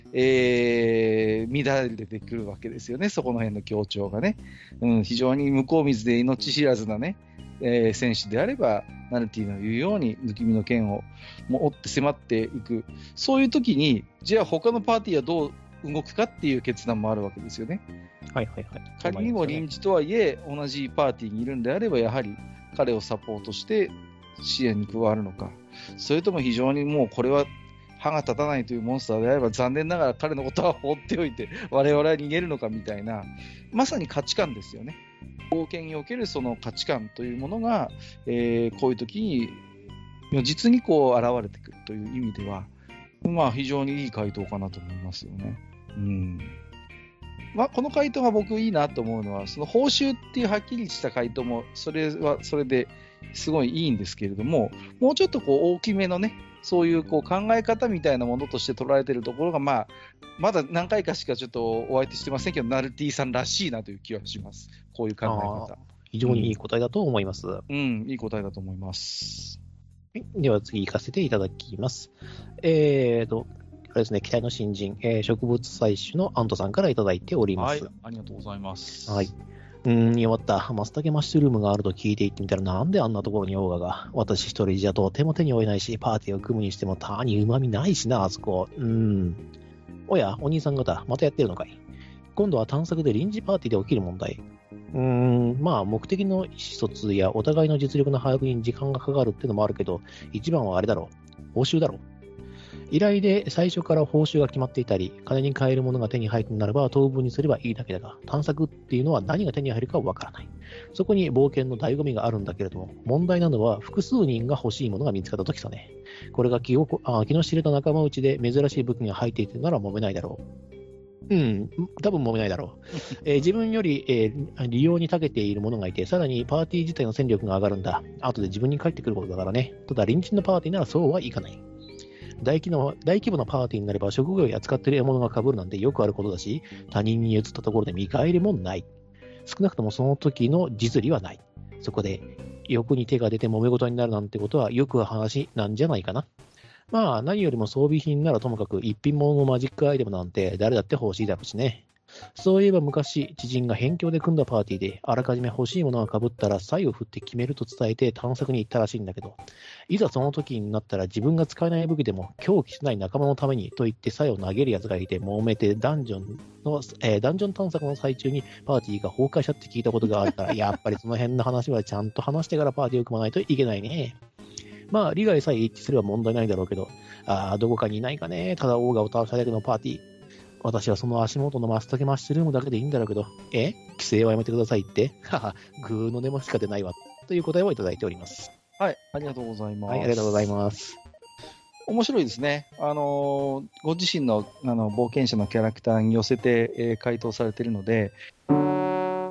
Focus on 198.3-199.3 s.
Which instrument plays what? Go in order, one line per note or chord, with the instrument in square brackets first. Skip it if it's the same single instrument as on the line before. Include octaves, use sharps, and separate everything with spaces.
[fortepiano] D3 [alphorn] F#3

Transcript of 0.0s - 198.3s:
えー、乱れてくるわけですよね、そこの辺の協調がね。うん、非常に向こう水で命知らずなね、えー選手であれば、ナルティの言うように、抜き身の剣をもう追って迫っていく。そういう時に、じゃあ他のパーティーはどう動くかっていう決断もあるわけですよね。はいはいはい。仮にも臨時とはいえ、同じパーティーにいるんであれば、やはり彼をサポートして支援に加わるのか。それとも非常にもうこれは歯が立たないというモンスターであれば、残念ながら彼のことは放っておいて、我々は逃げるのかみたいな、まさに価値観ですよね。冒険におけるその価値観というものが、えーこういう時に、実にこう現れてくるという意味では、まあ非常にいい回答かなと思いますよね。うん。まあ、この回答が僕いいなと思うのは、その報酬っていうはっきりした回答も、それはそれですごいいいんですけれども、もうちょっとこう大きめのね、そういうこう考え方みたいなものとして捉えてるところが、まあ、まだ何回かしかちょっとお相手してませんけど、ナルティさんらしいなという気はします。こういう考え方。非常にいい答えだと思います。うん、いい答えだと思います。はいでは次行かせていただきます。えーと、あれですね、期待の新人、えー植物採取のアントさんからいただいております。はい、ありがとうございます。はい。うーん、弱った。マスタケマッシュルームがあると聞いていってみたら、なんであんなところにオーガが？私一人じゃとても手に負えないし、パーティーを組むにしても他に旨味ないしな、あそこ。うん。おや、お兄さん方、またやってるのかい？今度は探索で臨時パーティーで起きる問題。うーん、まあ、目的の意思疎通やお互いの実力の把握に時間がかかるってのもあるけど、一番はあれだろう。報酬だろう。依頼で最初から報酬が決まっていたり、金に換えるものが手に入るとならば当分にすればいいだけだが、探索っていうのは何が手に入るかわからない。そこに冒険の醍醐味があるんだけれども、問題なのは複数人が欲しいものが見つかった時さね。これが気をあ気の知れた仲間内で珍しい武器が入っていてなら揉めないだろう。うん、多分揉めないだろう。えー自分より、えー利用に長けている者がいて、さらにパーティー自体の戦力が上がるんだ。後で自分に返ってくることだからね。ただ、隣人のパーティーならそうはいかない。大規模大規模なパーティーになれば職業や扱っている獲物が被るなんてよくあることだし、他人に移ったところで見返りもない。少なくともその時の実利はない。そこで、欲に手が出て揉め事になるなんてことはよく話なんじゃないかな。まあ、何よりも装備品ならともかく一品物のマジックアイテムなんて誰だって欲しいだろうしね。そういえば昔、知人が辺境で組んだパーティーで、あらかじめ欲しいものが被ったら、才を振って決めると伝えて探索に行ったらしいんだけど、いざその時になったら自分が使えない武器でも狂気しない仲間のためにと言って才を投げる奴がいて揉めてダンジョンの、えーダンジョン探索の最中にパーティーが崩壊したって聞いたことがあるから、 やっぱりその辺の話はちゃんと話してからパーティーを組まないといけないね。まあ、利害さえ一致すれば問題ないだろうけど、ああ、どこかにいないかね。ただ、オーガを倒しただけのパーティー。私はその足元のマスタケマッシュルームだけでいいんだろうけど、え？規制はやめてくださいって？はは、グーの根もしか出ないわ。という答えをいただいております。はい、ありがとうございます。はい、ありがとうございます。面白いですね。あのーご自身のあの冒険者のキャラクターに寄せて、えー回答されているので、